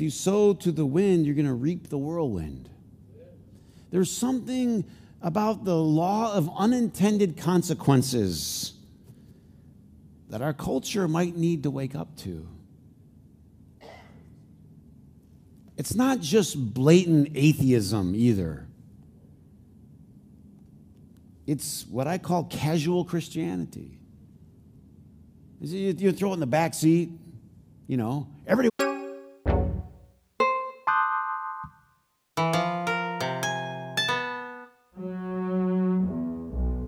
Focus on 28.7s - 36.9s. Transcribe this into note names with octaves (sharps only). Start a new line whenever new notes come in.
C#4 G4 C#5 D#7
B1 E2 G2 D3 F#3
C5
A5 C6 D6 D#6 F#6 G6
E3
F3
A#4
C3
G#5
A5
B3
F#3
E2
B1